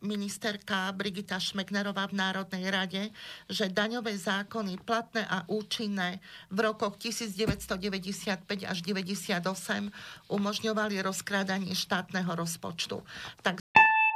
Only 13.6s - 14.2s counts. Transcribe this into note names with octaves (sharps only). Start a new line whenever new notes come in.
A5